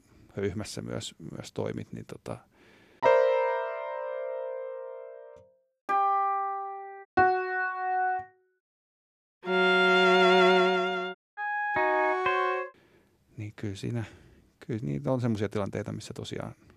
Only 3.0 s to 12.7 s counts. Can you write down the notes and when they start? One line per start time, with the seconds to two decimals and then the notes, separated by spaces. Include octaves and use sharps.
3.03 A#4 C5 D5 E5 A#5 B5
5.89 G4
7.17 F#4
9.46 F#3 F5
11.38 G#5
11.76 D#4 F#4
12.26 C5 C#5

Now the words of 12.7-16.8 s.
niin kyllä siinä kyllä niitä on sellaisia tilanteita, missä tosiaan